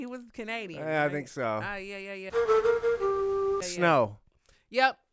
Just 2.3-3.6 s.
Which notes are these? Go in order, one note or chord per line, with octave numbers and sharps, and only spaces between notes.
A#4
A4
A#4
A#4
G4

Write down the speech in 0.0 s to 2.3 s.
He was Canadian. Yeah, I think so. Uh, yeah, yeah, yeah, yeah.